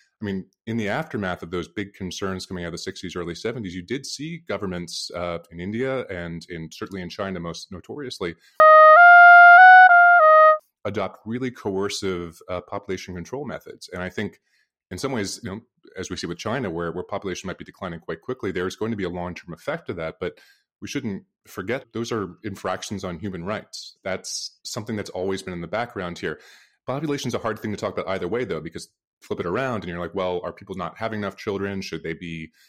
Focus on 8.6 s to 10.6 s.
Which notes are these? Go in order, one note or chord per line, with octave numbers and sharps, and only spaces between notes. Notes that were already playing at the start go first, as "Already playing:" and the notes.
Already playing: D#5
F5
F#5
F5
D#5